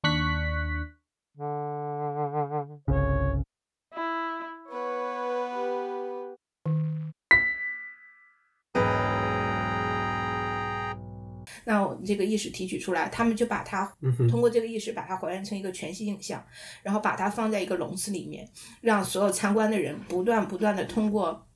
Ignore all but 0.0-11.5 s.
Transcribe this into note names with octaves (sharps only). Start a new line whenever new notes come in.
D#2 D4 C#6 F#6 B6
D3
G1 C2 C#3 C#5
E4
B3 B4 C#5
G4
D#3
B6
E1 B1 G#2 G#4 B4 G5 A#5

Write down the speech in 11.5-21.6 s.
那我们这个意识提取出来，他们就把它通过这个意识把它还原成一个全息影像，然后把它放在一个笼子里面，让所有参观的人不断不断的通过。